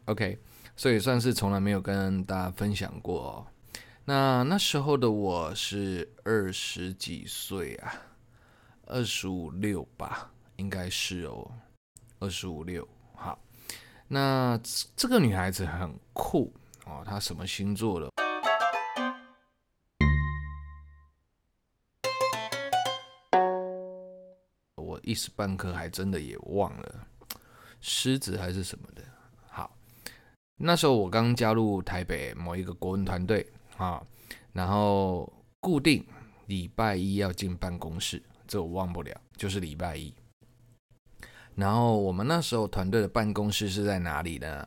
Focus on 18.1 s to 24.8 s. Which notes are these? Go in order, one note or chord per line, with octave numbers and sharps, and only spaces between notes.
D#4 F#4 D5 G6
C#5 E5 F#5 A5
C5 F5 D6 E6
B4 A5
B3 C5 D5 G5
D2 C6 A#6
C5
C5
A3
C#4
F#5
C5
F#3